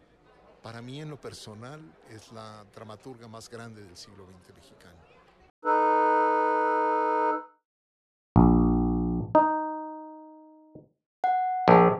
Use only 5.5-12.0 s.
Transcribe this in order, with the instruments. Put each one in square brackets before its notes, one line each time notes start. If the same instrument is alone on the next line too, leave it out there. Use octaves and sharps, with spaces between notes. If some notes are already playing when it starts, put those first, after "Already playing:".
[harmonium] D#4 A4 B4
[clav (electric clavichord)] A#1
D#4
[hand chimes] F#5
[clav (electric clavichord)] A#1